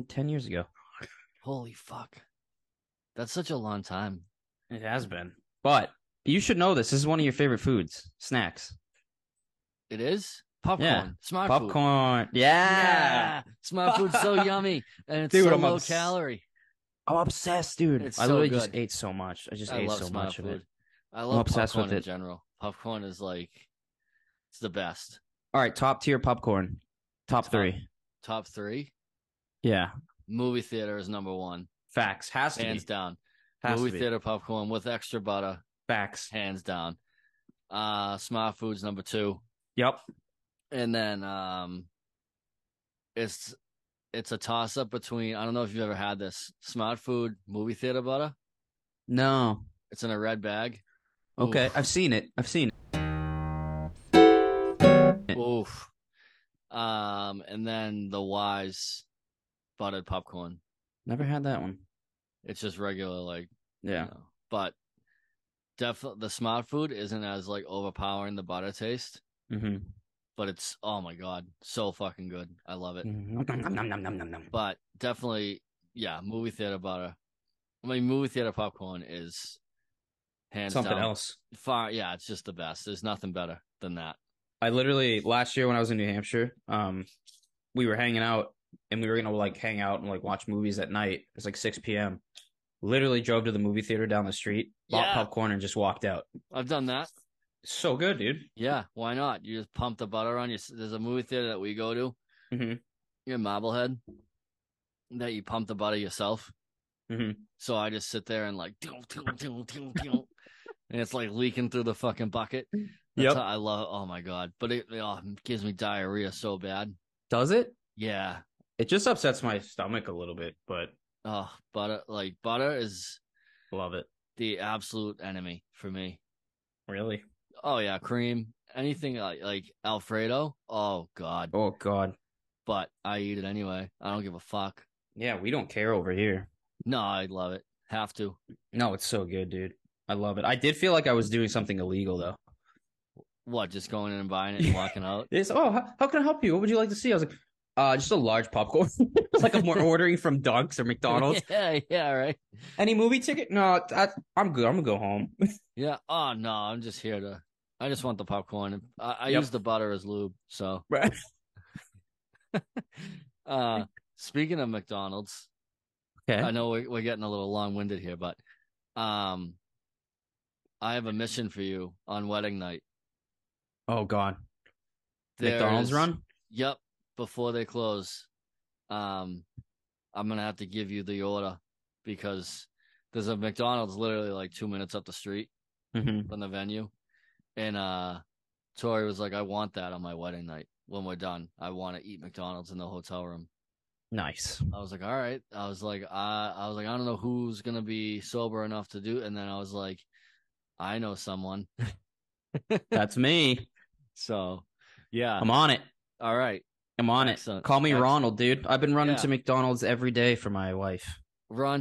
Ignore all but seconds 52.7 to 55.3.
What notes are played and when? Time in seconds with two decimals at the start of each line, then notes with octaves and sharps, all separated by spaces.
52.93 D#2 D#3
54.13 E4 G4 A4 C5 F#5
54.80 D#3 F#3 G3 B3 C#5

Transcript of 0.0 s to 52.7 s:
10 years ago. Holy fuck. That's such a long time. It has been, but you should know this. This is one of your favorite foods, snacks. It is popcorn. Yeah, Smart food. Popcorn. Yeah. Smart food's so yummy and it's Dude, so I'm low obs- calorie. I'm obsessed, dude. It's I so literally good. just ate so much. I just I ate love so smart much food. of it. I love I'm obsessed popcorn with in it. general. Popcorn is like it's the best. All right, top tier popcorn. Top, Top- three. Top three. Yeah. Movie theater is number one. Facts. Has to Hands be. down. Has Movie to be. theater popcorn with extra butter. Facts. Hands down. Uh smart food's number two. Yep. And then um it's it's a toss up between I don't know if you've ever had this. Smart food, movie theater butter. No. It's in a red bag. Okay. Oof. I've seen it. I've seen